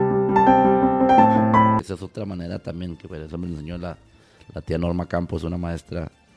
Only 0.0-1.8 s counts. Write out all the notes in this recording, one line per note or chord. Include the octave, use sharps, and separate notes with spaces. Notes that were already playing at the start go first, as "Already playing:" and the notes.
Already playing: C3 G3 A5
G3
G3
A5
C4 G5
G3
C4
C4
G5
A2 A5
A2
A2 B5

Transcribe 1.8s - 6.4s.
esa es otra manera también, que eso me enseñó la, la tía Norma Campos, una maestra